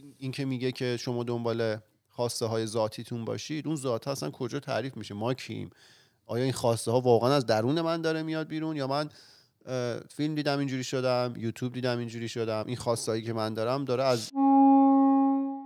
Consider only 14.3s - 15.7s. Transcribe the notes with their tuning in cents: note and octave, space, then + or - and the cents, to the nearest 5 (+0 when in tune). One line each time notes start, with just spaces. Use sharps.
C#4 -30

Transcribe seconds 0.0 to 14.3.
این- که میگه که شما دنبال خواسته های ذاتیتون باشید اون ذات اصلا کجا تعریف میشه؟ ما کیم؟ آیا این خواسته ها واقعا از درون من داره میاد بیرون یا من فیلم دیدم اینجوری شدم یوتیوب دیدم اینجوری شدم این خواستایی که من دارم داره از